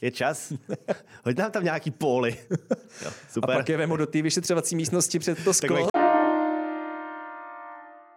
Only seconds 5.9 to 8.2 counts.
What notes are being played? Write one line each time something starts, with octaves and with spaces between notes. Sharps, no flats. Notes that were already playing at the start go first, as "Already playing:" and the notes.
D4 D#4 F4